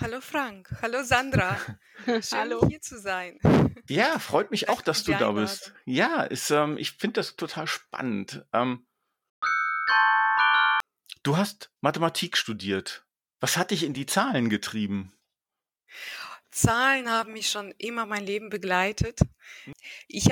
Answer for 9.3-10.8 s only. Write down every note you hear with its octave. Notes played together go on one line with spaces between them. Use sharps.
D#6 E6 F#6 G6 C#7
A5 C6 C#6 G6 A6
B5 D6 F#6 D7 G7
C6 F6 F#6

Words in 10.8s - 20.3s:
du hast Mathematik studiert. Was hat dich in die Zahlen getrieben? Zahlen haben mich schon immer mein Leben begleitet. Ich